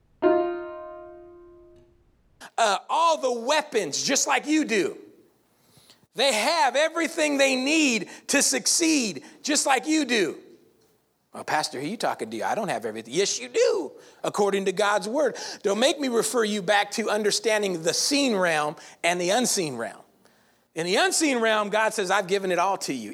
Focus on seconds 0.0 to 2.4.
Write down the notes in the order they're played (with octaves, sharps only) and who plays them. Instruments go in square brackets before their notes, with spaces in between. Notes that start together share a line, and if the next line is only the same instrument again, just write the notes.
[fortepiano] D#4 F4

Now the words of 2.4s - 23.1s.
uh, all the weapons, just like you do. They have everything they need to succeed, just like you do. Well, Pastor, who are you talking to? I don't have everything. Yes, you do, according to God's word. Don't make me refer you back to understanding the seen realm and the unseen realm. In the unseen realm, God says, I've given it all to you.